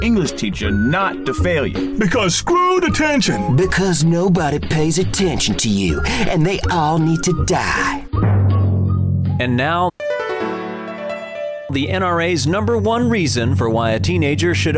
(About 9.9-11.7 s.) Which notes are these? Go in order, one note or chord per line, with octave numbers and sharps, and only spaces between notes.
D5
B4
A4
F#4
A2 F#3 A3 E4
E5
D5
E5
D5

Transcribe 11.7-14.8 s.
the NRA's number one reason for why a teenager should